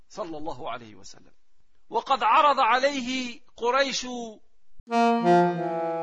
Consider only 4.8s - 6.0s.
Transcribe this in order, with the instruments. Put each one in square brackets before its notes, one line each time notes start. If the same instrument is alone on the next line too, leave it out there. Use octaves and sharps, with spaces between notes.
[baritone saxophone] A#3
F3
E3